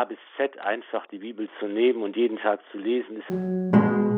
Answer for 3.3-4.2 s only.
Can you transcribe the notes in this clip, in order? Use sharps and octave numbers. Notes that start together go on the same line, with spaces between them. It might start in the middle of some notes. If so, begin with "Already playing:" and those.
Already playing: F#3
B2 G#3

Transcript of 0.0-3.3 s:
bis Z einfach die Bibel zu nehmen und jeden Tag zu lesen, ist